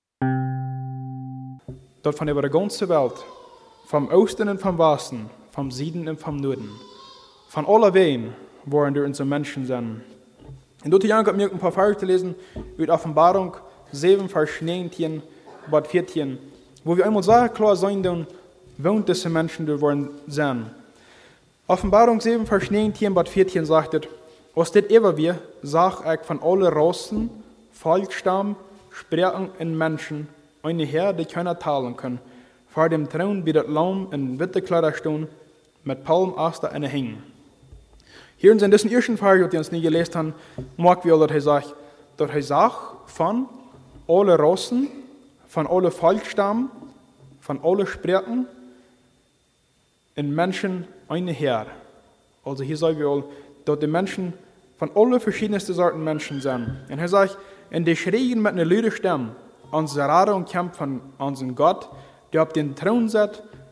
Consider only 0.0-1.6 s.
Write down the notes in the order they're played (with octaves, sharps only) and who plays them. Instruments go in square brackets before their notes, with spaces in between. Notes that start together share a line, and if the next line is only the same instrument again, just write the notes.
[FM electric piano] C3